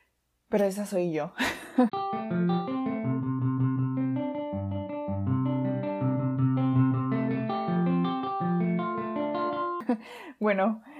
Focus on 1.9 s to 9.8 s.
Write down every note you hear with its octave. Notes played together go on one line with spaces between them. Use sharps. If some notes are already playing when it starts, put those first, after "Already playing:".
G4
A3
F3
G4
C4
A3
C3
C3
C3
C3
C3
C4
D4
D4
G2
D4
D4
G2
C3
D4
G3
D4
C3
C3
C3
C4
C3
C3
A3
A3
G4
F3
C4
G4
G4
F3
A3
F4
A3
D4
F4
F4